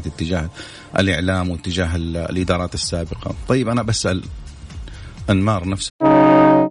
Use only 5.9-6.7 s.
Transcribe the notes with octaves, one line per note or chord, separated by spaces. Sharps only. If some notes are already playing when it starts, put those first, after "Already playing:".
C#3 F#3 D#4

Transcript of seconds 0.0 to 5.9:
اتجاه الإعلام واتجاه الإدارات السابقة. طيب أنا بسأل أنمار نفس